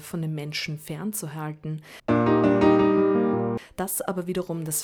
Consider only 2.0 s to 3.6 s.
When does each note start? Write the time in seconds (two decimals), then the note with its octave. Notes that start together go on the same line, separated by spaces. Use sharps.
2.08 A#2 D4
2.26 D#4 G4
2.44 G3 D4
2.61 D#4 G4
2.79 G3 D#4
2.97 G3
3.15 A#3
3.33 A#2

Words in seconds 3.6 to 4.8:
dass aber wiederum das